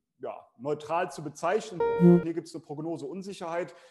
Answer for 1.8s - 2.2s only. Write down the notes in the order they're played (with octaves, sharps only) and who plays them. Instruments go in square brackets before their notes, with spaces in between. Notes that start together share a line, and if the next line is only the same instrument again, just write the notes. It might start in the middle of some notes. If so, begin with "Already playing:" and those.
Already playing: [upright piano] A#4
[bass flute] F3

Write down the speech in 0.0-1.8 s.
ja, neutral zu bezeichnen.